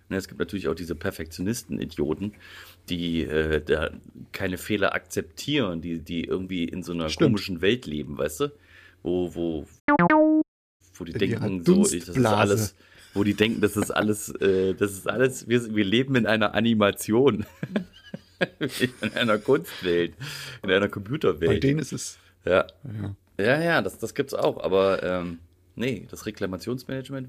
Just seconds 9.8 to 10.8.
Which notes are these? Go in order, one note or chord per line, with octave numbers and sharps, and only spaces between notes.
D4
F3
D#4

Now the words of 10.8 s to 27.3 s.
wo die In denken, so, ich, das ist alles, wo die denken, das ist alles, äh, das ist alles, wir, wir leben in einer Animation. in einer Kunstwelt, in einer Bei Computerwelt. denen ist es. Ja. Ja. Ja, ja, das, das gibt's auch, aber ähm, nee, das Reklamationsmanagement,